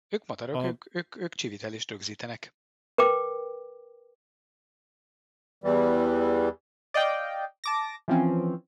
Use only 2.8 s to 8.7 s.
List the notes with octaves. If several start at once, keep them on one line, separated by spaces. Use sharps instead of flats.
A#4 B4 G5 D6
E2 E3 G3
D5 D#5 F5 G5
A5 D6 A#6
E3 F3 C4 C#4